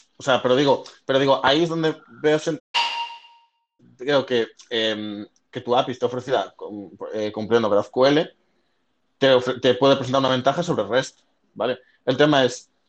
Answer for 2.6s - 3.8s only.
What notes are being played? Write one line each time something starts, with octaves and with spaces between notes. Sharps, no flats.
A#5